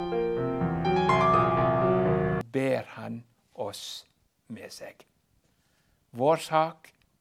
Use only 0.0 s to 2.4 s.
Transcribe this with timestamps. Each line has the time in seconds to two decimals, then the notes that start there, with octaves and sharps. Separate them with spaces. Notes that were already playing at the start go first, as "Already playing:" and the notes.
Already playing: F3 G5
0.12 A#3
0.37 C3
0.61 E2
0.85 F#3 G5
0.96 G#5
1.08 C2 C6
1.21 D6
1.33 A#2 D#6
1.57 C2
1.82 F#3
2.06 D#2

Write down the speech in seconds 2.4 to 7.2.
ber Han oss med seg. Vår sak,